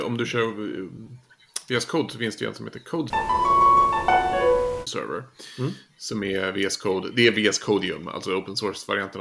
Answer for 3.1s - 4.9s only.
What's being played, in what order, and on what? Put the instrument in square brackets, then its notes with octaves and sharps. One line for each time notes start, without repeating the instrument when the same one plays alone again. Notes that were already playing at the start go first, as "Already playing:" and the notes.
[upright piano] A5
B5
C#6
C#6
C#6
A5
F#5
C#5
B4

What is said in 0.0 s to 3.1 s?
om du kör VS Code så finns det ju en som heter Code